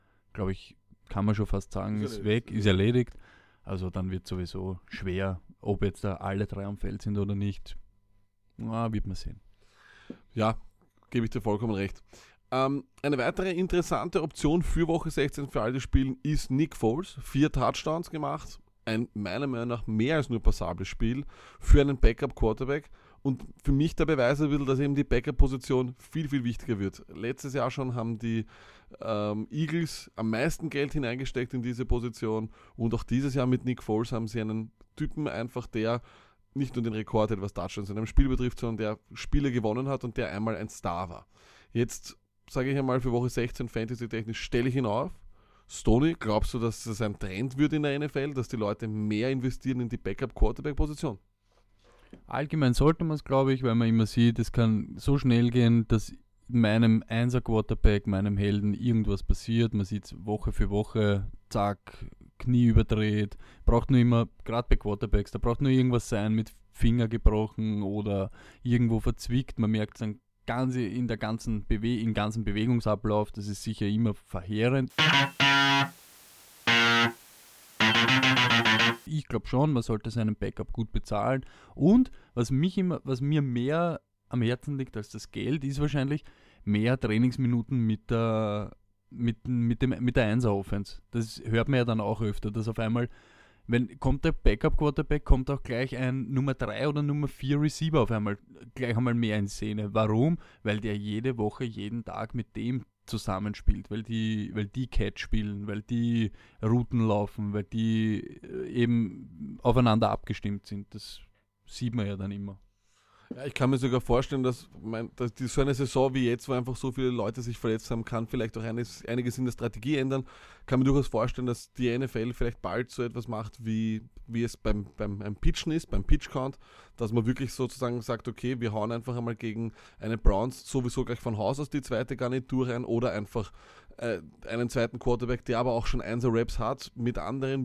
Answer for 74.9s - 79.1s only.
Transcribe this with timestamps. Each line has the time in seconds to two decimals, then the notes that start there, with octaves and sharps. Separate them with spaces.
74.99 D#3
75.13 C#3
75.41 C#3
76.68 A#2
77.81 A2
77.95 A#2
78.09 C3
78.23 C3
78.37 B2
78.51 A#2
78.66 A2
78.80 A#2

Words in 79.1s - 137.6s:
Ich glaube schon, man sollte seinen Backup gut bezahlen. Und was mich immer, was mir mehr am Herzen liegt als das Geld, ist wahrscheinlich mehr Trainingsminuten mit der, mit, mit, dem, mit der Einser-Offense. Das hört man ja dann auch öfter, dass auf einmal, wenn kommt der Backup-Quarterback, kommt auch gleich ein Nummer 3 oder Nummer 4 Receiver auf einmal gleich einmal mehr in Szene. Warum? Weil der jede Woche, jeden Tag mit dem zusammenspielt, weil die, weil die Catch spielen, weil die Routen laufen, weil die äh, eben aufeinander abgestimmt sind. Das sieht man ja dann immer. Ja, ich kann mir sogar vorstellen, dass, mein, dass die, so eine Saison wie jetzt, wo einfach so viele Leute sich verletzt haben, kann vielleicht auch eines, einiges in der Strategie ändern. Kann mir durchaus vorstellen, dass die NFL vielleicht bald so etwas macht, wie, wie es beim, beim, beim Pitchen ist, beim Pitch Count, dass man wirklich sozusagen sagt, okay, wir hauen einfach einmal gegen eine Browns sowieso gleich von Haus aus die zweite Garnitur rein oder einfach äh, einen zweiten Quarterback, der aber auch schon Einser Raps hat mit anderen.